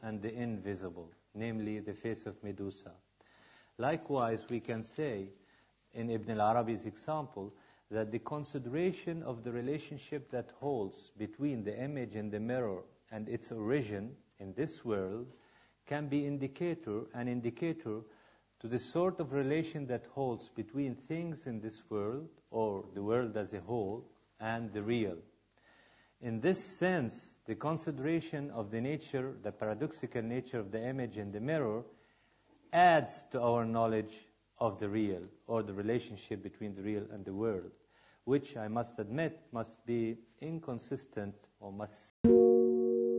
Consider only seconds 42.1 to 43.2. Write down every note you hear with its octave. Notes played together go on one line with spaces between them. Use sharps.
A#3 F#4